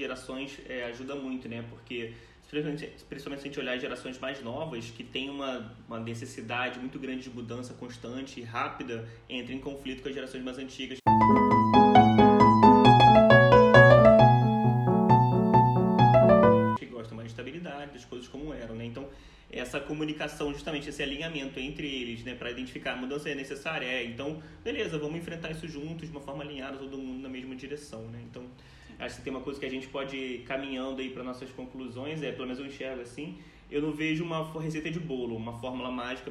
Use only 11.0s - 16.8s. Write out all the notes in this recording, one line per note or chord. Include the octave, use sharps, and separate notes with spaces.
A2 A5
B5
G#3 B3
B5
A2 B5
G#3 B3 G#5
A2 F#5
G#3 B3 G#5
A2 B5
G#3 B3 A5
B2 G#5
G#5
A3
E5
B2 C#5
A3 B4
B2 C#5
D5
A3
E5
B2 G#5
A3
B2
F#3 A3
B2 A5
F#3 A3
B2 A5
F#3 A3
B2 G#5
E5
F#3 A3
D5
A2 B4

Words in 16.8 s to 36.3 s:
que gostam mais de estabilidade, das coisas como eram, né? Então, essa comunicação, justamente esse alinhamento entre eles, né, para identificar a mudança é necessária, é, então, beleza, vamos enfrentar isso juntos, de uma forma alinhada, todo mundo na mesma direção, né? Então, acho que tem uma coisa que a gente pode caminhando aí para nossas conclusões, é, pelo menos eu enxergo assim, eu não vejo uma receita de bolo, uma fórmula mágica